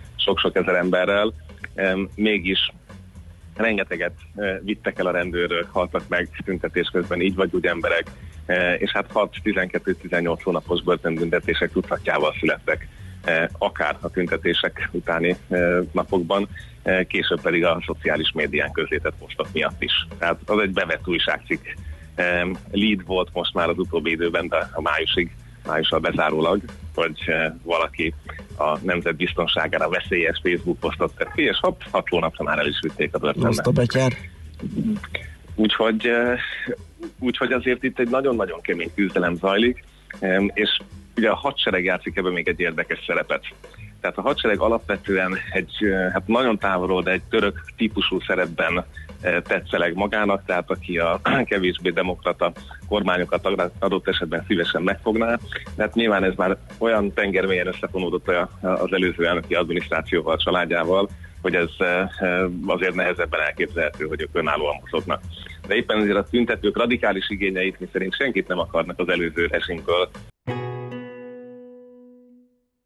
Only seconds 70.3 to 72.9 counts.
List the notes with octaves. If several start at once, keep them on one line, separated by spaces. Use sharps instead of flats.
B2 B3 F#4 G#4
B3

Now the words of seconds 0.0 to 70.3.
sok-sok ezer emberrel, mégis rengeteget vittek el a rendőrök, haltak meg tüntetés közben így vagy úgy emberek, és hát 6-12-18 hónapos börtönbüntetések tucatjával születtek akár a tüntetések utáni napokban, később pedig a szociális médián közétett postok miatt is. Tehát az egy bevett újságcikk lead volt most már az utóbbi időben, de a májusig, májussal bezárólag, hogy valaki a nemzetbiztonságára veszélyes Facebook posztot tett ki, és hopp, hat hónapra már el is vitték a börtönbe. Úgyhogy, úgyhogy azért itt egy nagyon-nagyon kemény küzdelem zajlik, és ugye a hadsereg játszik ebben még egy érdekes szerepet. Tehát a hadsereg alapvetően egy hát nagyon távolról, de egy török típusú szerepben tetszeleg magának, tehát aki a kevésbé demokrata kormányokat adott esetben szívesen megfogná. Tehát nyilván ez már olyan tengermélyen összefonódott az előző elnöki adminisztrációval, családjával, hogy ez azért nehezebben elképzelhető, hogy ők önállóan mozognak. De éppen ezért a tüntetők radikális igényeit, mi szerint senkit nem akarnak az előző rezsimből